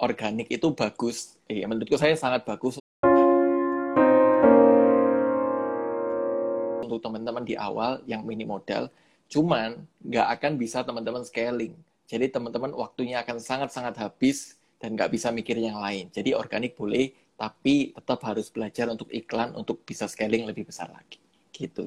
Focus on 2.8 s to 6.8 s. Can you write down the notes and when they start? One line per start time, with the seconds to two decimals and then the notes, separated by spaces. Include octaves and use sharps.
3.03 C#4 F4
3.96 C4 D#4
4.43 A#3 C#4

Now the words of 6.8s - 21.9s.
untuk teman-teman di awal yang mini modal. Cuman nggak akan bisa teman-teman scaling. Jadi teman-teman waktunya akan sangat-sangat habis dan nggak bisa mikir yang lain. Jadi organik boleh, tapi tetap harus belajar untuk iklan untuk bisa scaling lebih besar lagi. Gitu